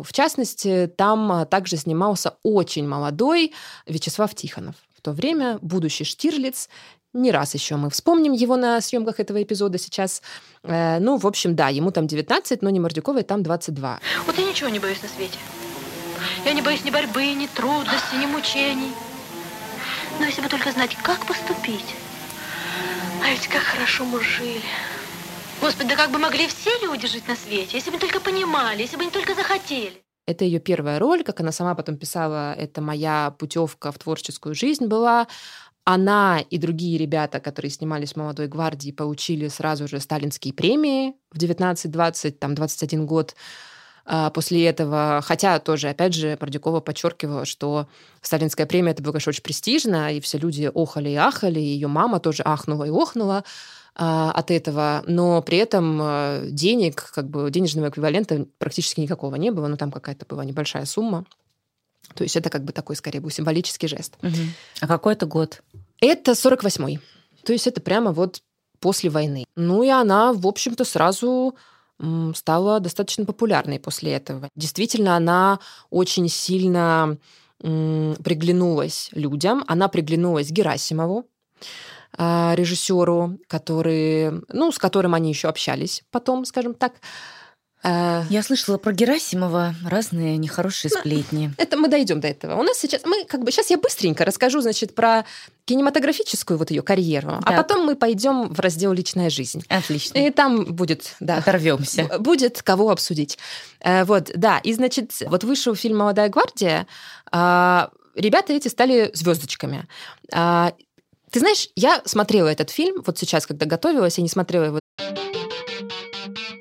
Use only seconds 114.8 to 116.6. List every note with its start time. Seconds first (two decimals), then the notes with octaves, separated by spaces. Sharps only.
114.99 G3 D4
115.16 F#3 G4
115.34 F3 A4
115.51 F3 B4
115.68 G3 A#4
115.91 F#3
116.14 G3
116.37 A3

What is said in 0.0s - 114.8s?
В частности, там также снимался очень молодой Вячеслав Тихонов. В то время будущий Штирлиц, не раз еще мы вспомним его на съемках этого эпизода сейчас. Э, ну, в общем, да, ему там 19, но не Мордюковой там 22. Вот я ничего не боюсь на свете. Я не боюсь ни борьбы, ни трудностей, ни мучений. Но если бы только знать, как поступить. А ведь как хорошо мы жили. Господи, да как бы могли все люди жить на свете, если бы только понимали, если бы не только захотели. Это ее первая роль, как она сама потом писала, это моя путевка в творческую жизнь была. Она и другие ребята, которые снимались в «Молодой гвардии», получили сразу же сталинские премии в 19-20, там, 21 год а, после этого. Хотя тоже, опять же, Мордюкова подчеркивала, что сталинская премия это было, конечно, очень престижно, и все люди охали и ахали, и ее мама тоже ахнула и охнула а, от этого, но при этом а, денег, как бы денежного эквивалента практически никакого не было, но там какая-то была небольшая сумма. То есть это как бы такой, скорее, был символический жест. Угу. А какой это год? Это 48-й. То есть это прямо вот после войны. Ну и она, в общем-то, сразу стала достаточно популярной после этого. Действительно, она очень сильно приглянулась людям. Она приглянулась Герасимову, а, режиссеру, который, ну, с которым они еще общались потом, скажем так. Э, Я слышала про Герасимова разные нехорошие ну, сплетни. Это мы дойдем до этого. У нас сейчас мы как бы сейчас я быстренько расскажу, значит, про кинематографическую вот ее карьеру, а так. а потом мы пойдем в раздел личная жизнь. Отлично. И там будет, да, оторвемся. Будет кого обсудить. Э, вот, да. И значит, вот вышел фильм "Молодая гвардия". А, ребята эти стали звездочками. А, ты знаешь, я смотрела этот фильм, вот сейчас, когда готовилась, я не смотрела его